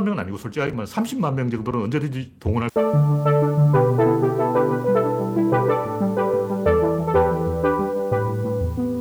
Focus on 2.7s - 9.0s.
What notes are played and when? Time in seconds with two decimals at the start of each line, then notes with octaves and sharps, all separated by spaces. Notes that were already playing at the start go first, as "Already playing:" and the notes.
2.76 A3 A4 D5
2.93 D3
3.09 D3
3.25 D3 A4 D5
3.42 D4
3.57 D3
3.73 B2 G4 B4
3.89 B2
3.98 E4 A4
4.06 B3
4.22 B2 G4
4.39 B2 E4 A4
4.55 D4 G4 B4
4.71 B2 G4 B4
4.84 G3 B4
4.95 E4 A4
5.04 D4
5.19 G3
5.36 G3 E4
5.52 B2 G4 B4
5.68 D4 A4 D5
5.85 A2
6.01 G3
6.17 G3 G4 B4
6.33 A2
6.50 G3
6.66 E2 A4 D5
6.82 E3
6.99 E3
7.07 A4
7.14 E2 G4 B4
7.31 E3
7.47 E2
7.63 D4 G4 B4
7.79 G3
7.96 D4
8.11 A2 G4 B4
8.28 A2
8.44 A2
8.61 E2
8.77 B3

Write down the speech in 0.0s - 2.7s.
명은 아니고 솔직하게 말하면 30만 명 정도는 언제든지 동원할